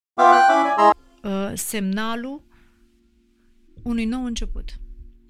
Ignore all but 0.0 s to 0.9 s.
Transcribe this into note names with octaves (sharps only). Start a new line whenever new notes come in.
B3 F4 E5 F5 G5 D6
G5 F#6
C#4 E4 E5 B5 D6
D5 G#5
G#3 E4 G#4 A#5 C6 E6